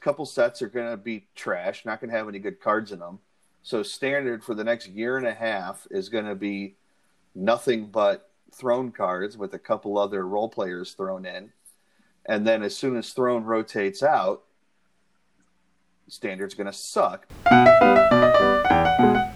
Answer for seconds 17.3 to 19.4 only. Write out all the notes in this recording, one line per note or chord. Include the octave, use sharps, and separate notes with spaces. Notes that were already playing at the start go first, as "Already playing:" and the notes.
F5
B2 F#5
E5
G3 B3 F5
E5
B2 D5
D#5
D5
G3 B3
F#5
E2 G5
F#5
B2 G#3 F#5
F#5